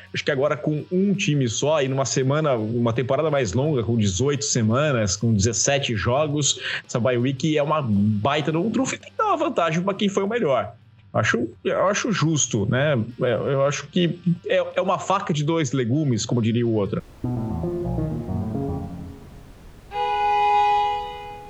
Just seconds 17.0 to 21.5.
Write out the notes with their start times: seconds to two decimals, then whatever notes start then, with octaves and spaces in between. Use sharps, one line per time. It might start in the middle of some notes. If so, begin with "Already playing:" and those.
17.24 B2
17.37 A2
17.51 E2
17.63 F3
17.85 B1
17.98 D#3
18.11 A#2
18.28 F#2
18.42 A2
18.55 C#3
18.68 F2
19.92 G#4 B4